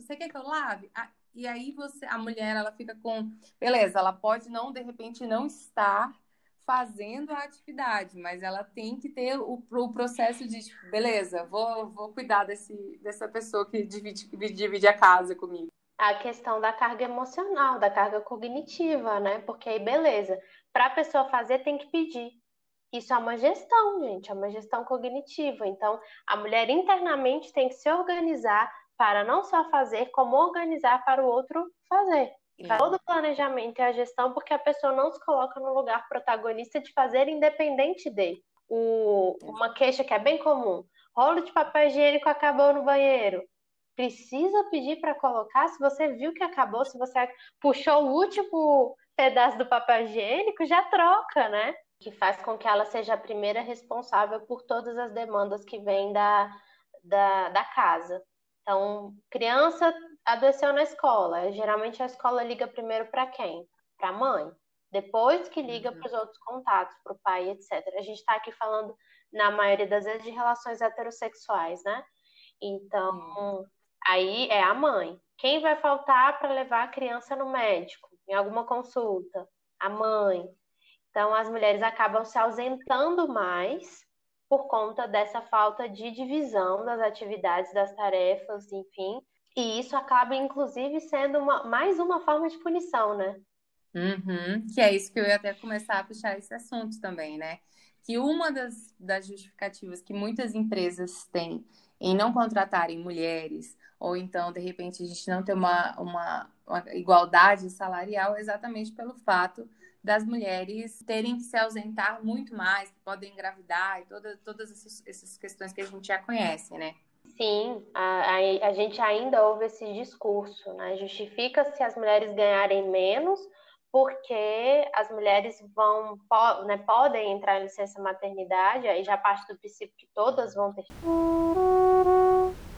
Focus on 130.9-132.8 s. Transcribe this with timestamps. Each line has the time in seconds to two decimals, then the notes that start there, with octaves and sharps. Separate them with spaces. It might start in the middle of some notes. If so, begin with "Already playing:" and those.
131.05 E4
131.55 F#4
132.04 F#4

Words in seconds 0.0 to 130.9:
Você quer que eu lave? Ah, e aí você, a mulher, ela fica com, beleza, ela pode não, de repente, não estar fazendo a atividade, mas ela tem que ter o, o processo de, tipo, beleza, vou, vou cuidar desse, dessa pessoa que divide, divide a casa comigo. A questão da carga emocional, da carga cognitiva, né? Porque aí, beleza, para a pessoa fazer, tem que pedir. Isso é uma gestão, gente, é uma gestão cognitiva. Então, a mulher internamente tem que se organizar para não só fazer, como organizar para o outro fazer. Sim. Todo o planejamento e a gestão, porque a pessoa não se coloca no lugar protagonista de fazer independente dele. O, uma queixa que é bem comum: rolo de papel higiênico acabou no banheiro. Precisa pedir para colocar? Se você viu que acabou, se você puxou o último pedaço do papel higiênico, já troca, né? Que faz com que ela seja a primeira responsável por todas as demandas que vêm da, da, da casa. Então, criança adoeceu na escola. Geralmente a escola liga primeiro para quem? Para a mãe. Depois que liga uhum. para os outros contatos, para o pai, etc. A gente está aqui falando, na maioria das vezes, de relações heterossexuais, né? Então, uhum. aí é a mãe. Quem vai faltar para levar a criança no médico, em alguma consulta? A mãe. Então, as mulheres acabam se ausentando mais por conta dessa falta de divisão das atividades, das tarefas, enfim. E isso acaba, inclusive, sendo uma, mais uma forma de punição, né? Uhum, que é isso que eu ia até começar a puxar esse assunto também, né? Que uma das, das justificativas que muitas empresas têm em não contratarem mulheres, ou então, de repente, a gente não ter uma, uma, uma igualdade salarial, é exatamente pelo fato das mulheres terem que se ausentar muito mais, podem engravidar e toda, todas essas, essas questões que a gente já conhece, né? Sim, a, a, a gente ainda ouve esse discurso, né? Justifica-se as mulheres ganharem menos porque as mulheres vão né, podem entrar em licença maternidade, aí já parte do princípio que todas vão ter